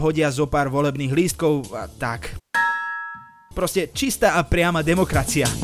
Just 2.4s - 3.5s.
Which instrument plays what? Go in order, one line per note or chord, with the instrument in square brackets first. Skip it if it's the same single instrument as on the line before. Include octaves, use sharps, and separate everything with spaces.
[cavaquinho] A#5 [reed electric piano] E6 G#6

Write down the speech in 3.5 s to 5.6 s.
Proste čistá a priama demokracia.